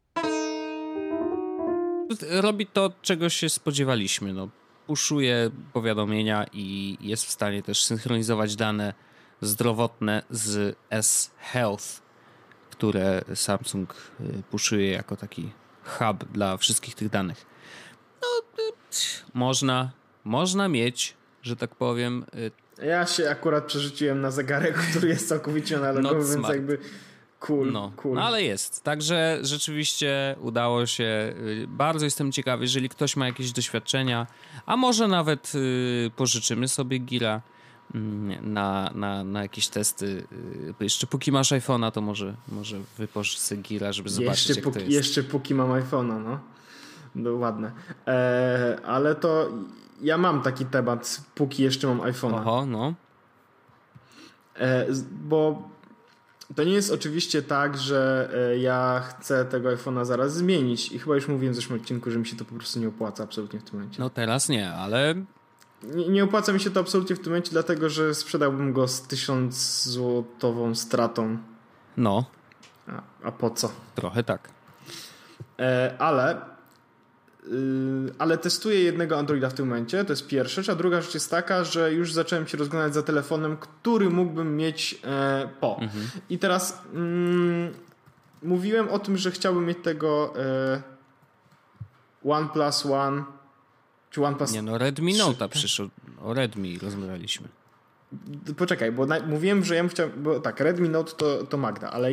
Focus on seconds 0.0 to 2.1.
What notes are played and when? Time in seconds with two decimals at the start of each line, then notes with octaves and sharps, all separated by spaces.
0.16 E4
0.23 D#4 A4
0.95 G4
1.11 E4
1.21 F4
1.31 F#4
1.59 E4
1.67 F4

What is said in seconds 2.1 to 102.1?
robi to, czego się spodziewaliśmy. No, puszuje powiadomienia i jest w stanie też synchronizować dane zdrowotne z S-Health, które Samsung y, puszuje jako taki hub dla wszystkich tych danych. No, można, można mieć, że tak powiem. Y, ja się akurat przerzuciłem na zegarek, który jest całkowicie analogowy, więc jakby cool, no. cool. No ale jest. Także rzeczywiście udało się. Y, bardzo jestem ciekawy, jeżeli ktoś ma jakieś doświadczenia, a może nawet y, pożyczymy sobie gira mm, na, na, na jakieś testy. Jeszcze póki masz iPhone'a, to może, może wypożycz sobie gira, żeby zobaczyć jeszcze jak póki, to jest. Jeszcze póki mam iPhone'a, no. No ładne. E, ale to ja mam taki temat, póki jeszcze mam iPhone'a. Oho, no. E, bo to nie jest oczywiście tak, że e, ja chcę tego iPhone'a zaraz zmienić i chyba już mówiłem w zeszłym odcinku, że mi się to po prostu nie opłaca absolutnie w tym momencie. No teraz nie, ale... Nie, nie opłaca mi się to absolutnie w tym momencie, dlatego że sprzedałbym go z tysiąc złotową stratą. No. A, a po co? Trochę tak. E, ale ale testuję jednego Androida w tym momencie, to jest pierwsza rzecz, a druga rzecz jest taka, że już zacząłem się rozglądać za telefonem, który mógłbym mieć e, po. Mhm. I teraz mm, mówiłem o tym, że chciałbym mieć tego e, OnePlus One czy OnePlus Nie no, Redmi Note przyszło, o Redmi rozmawialiśmy. Poczekaj, bo mówiłem, że ja bym chciał, bo tak, Redmi Note to, to Magda, ale